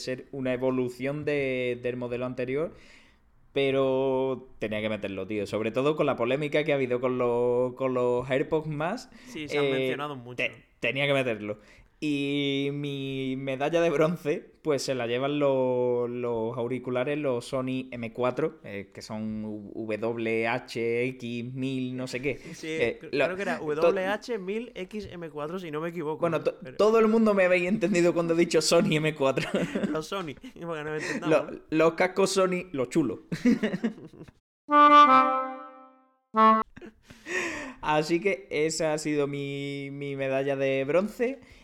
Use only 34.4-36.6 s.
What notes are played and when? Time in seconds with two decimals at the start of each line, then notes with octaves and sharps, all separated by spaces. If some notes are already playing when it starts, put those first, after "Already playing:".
34.71 D4
34.89 D4
35.07 C4
36.36 A3